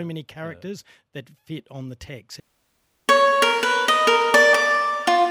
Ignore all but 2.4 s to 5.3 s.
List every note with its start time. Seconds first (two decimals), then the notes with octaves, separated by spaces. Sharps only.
3.09 C#5
3.42 A#4
3.63 B4
3.88 D#5
4.07 A#4
4.34 D5
4.54 D6
5.07 F4